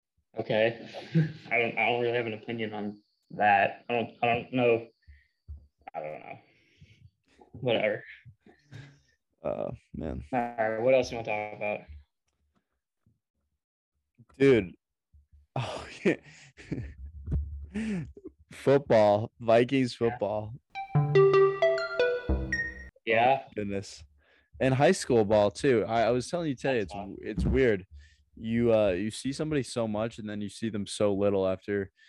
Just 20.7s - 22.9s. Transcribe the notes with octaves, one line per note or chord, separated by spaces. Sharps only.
G5
D3
G4
G4
E5
F6
B4
C2
A#6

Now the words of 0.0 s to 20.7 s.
Okay. I don't I don't really have an opinion on that. I don't I don't know. I don't know. Whatever. Uh man. All right. What else do you want to talk about? Dude. Oh yeah. football, Vikings football.